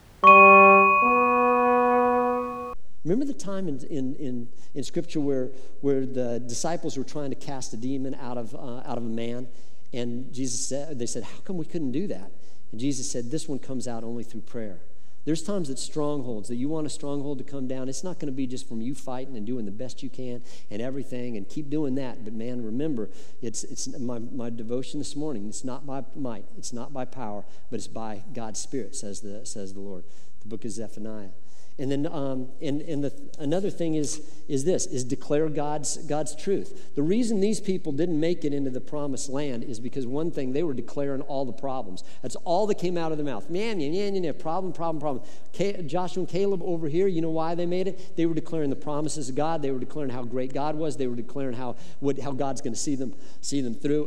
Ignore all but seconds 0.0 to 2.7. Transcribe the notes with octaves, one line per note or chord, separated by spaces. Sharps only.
G3 C#6 D#7
B3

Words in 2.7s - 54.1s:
Remember the time in, in, in, in Scripture where, where the disciples were trying to cast a demon out of, uh, out of a man? And Jesus said, They said, How come we couldn't do that? And Jesus said, This one comes out only through prayer. There's times that strongholds, that you want a stronghold to come down, it's not going to be just from you fighting and doing the best you can and everything and keep doing that. But man, remember, it's, it's my, my devotion this morning. It's not by might, it's not by power, but it's by God's Spirit, says the, says the Lord. The book of Zephaniah. And then, um, and, and the, another thing is, is this, is declare God's, God's truth. The reason these people didn't make it into the promised land is because one thing, they were declaring all the problems. That's all that came out of their mouth. Man, man, man, man problem, problem, problem. Joshua and Caleb over here, you know why they made it? They were declaring the promises of God. They were declaring how great God was. They were declaring how, what, how God's going to see them, see them through.